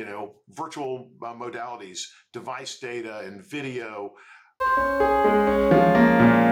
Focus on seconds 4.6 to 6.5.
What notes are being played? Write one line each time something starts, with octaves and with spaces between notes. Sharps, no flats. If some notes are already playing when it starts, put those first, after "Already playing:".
Already playing: C5
C#4
G#4
G#3
C#4
F3
A#3
A#2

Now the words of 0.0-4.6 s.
know virtual uh, modalities, device data, and video.